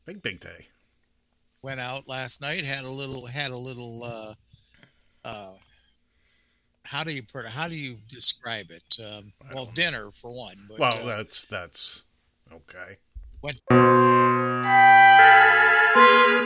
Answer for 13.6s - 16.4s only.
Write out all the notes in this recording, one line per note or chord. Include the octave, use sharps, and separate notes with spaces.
B2 C5
G5 B5
A4 F5 G#5
A#3 G#4 B4 C6 F6 B6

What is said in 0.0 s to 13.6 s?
Big big day. went out last night. Had a little. Had a little. Uh, uh, how do you put? How do you describe it? Um, well, dinner for one. But, Well, uh, that's that's okay. went